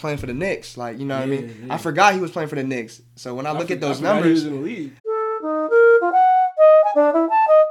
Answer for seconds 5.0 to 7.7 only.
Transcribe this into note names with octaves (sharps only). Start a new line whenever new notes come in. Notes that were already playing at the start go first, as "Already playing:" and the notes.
A4
D#4
A#4
F4
F#5
D#5
G#5
D4
E4
A5
D#5